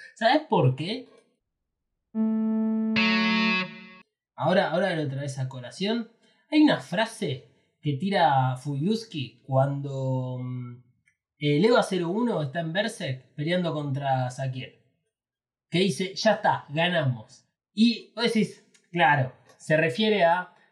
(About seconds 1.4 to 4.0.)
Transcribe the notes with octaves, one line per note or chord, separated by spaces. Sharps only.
A3
F#3